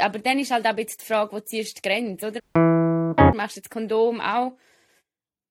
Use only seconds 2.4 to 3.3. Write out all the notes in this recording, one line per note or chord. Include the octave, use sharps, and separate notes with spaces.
E3
F2 C#3 F3 C#4 D#4